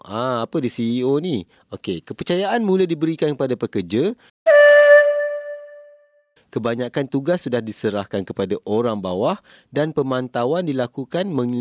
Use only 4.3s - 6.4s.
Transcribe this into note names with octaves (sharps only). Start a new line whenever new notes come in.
E5
D5